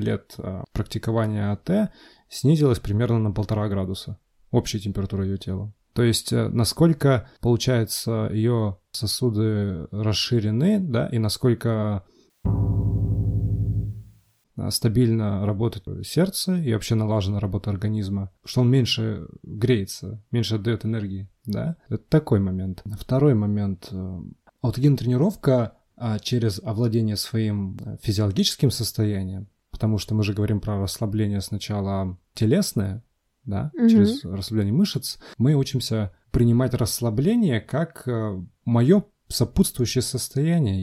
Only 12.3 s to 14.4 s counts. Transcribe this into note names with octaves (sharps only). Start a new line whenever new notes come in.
A1 G2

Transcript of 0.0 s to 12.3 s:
лет а, практикования АТ снизилась примерно на полтора градуса. Общая температура ее тела. То есть э, насколько, получается, ее сосуды расширены, да, и насколько